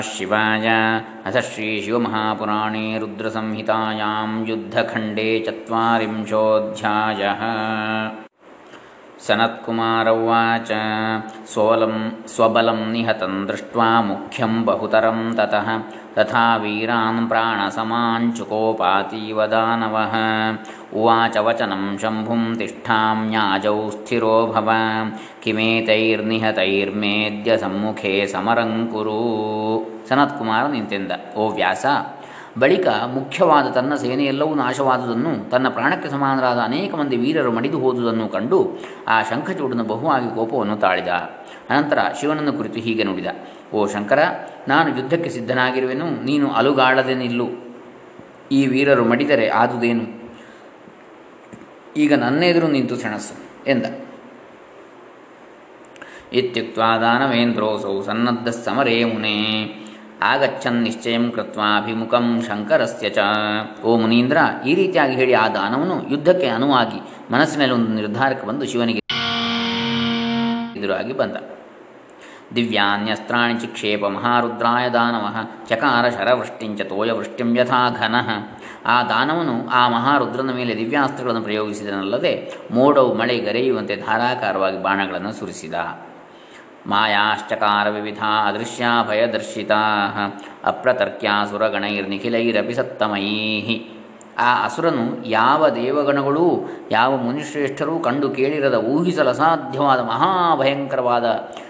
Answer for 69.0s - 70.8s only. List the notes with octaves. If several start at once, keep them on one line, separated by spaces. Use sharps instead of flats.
A#3 F#4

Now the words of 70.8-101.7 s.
ಎದುರಾಗಿ ಬಂದ. ದಿವ್ಯಾನ್ಯಸ್ತ್ರಾಣಿ ಚಿಕ್ಷೇಪ ಮಹಾರುದ್ರಾಯ ದಾನವ, ಚಕಾರ ಶರವೃಷ್ಟಿಂಚ ತೋಯವೃಷ್ಟಿಂ ಯಥಾ ಘನಃ. ಆ ದಾನವನು ಆ ಮಹಾರುದ್ರನ ಮೇಲೆ ದಿವ್ಯಾಸ್ತ್ರಗಳನ್ನು ಪ್ರಯೋಗಿಸಿದನಲ್ಲದೆ ಮೋಡವು ಮಳೆ ಗರೆಯುವಂತೆ ಧಾರಾಕಾರವಾಗಿ ಬಾಣಗಳನ್ನು ಸುರಿಸಿದ. ಮಾಯಾಶ್ಚಕಾರ ವಿವಿಧ ಅದೃಶ್ಯ ಭಯದರ್ಶಿತಾ ಅಪ್ರತರ್ಕ್ಯಾಸುರಗಣೈರ್ನಿಖಿಲೈರಪಿ ಸತ್ತಮಯೀ ಆ ಅಸುರನು ಯಾವ ದೇವಗಣಗಳೂ, ಯಾವ ಮುನಿಶ್ರೇಷ್ಠರೂ ಕಂಡು ಕೇಳಿರದ ಊಹಿಸಲಸಾಧ್ಯವಾದ ಮಹಾಭಯಂಕರವಾದ